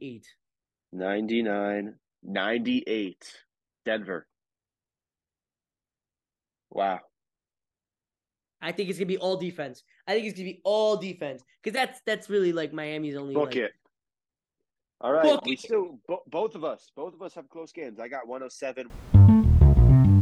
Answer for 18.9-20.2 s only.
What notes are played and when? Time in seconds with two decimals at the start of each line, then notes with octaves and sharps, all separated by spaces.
19.14 G2
19.28 A3
19.43 D#1
19.61 C#2
19.77 A#1
19.89 C3
20.04 G2